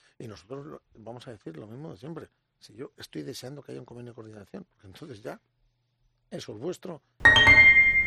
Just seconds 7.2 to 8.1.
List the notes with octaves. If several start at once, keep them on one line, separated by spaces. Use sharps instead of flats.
A#6
G7
C7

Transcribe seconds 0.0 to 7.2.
y nosotros vamos a decir lo mismo de siempre. Si yo estoy deseando que haya un convenio de coordinación, porque entonces ya eso es vuestro,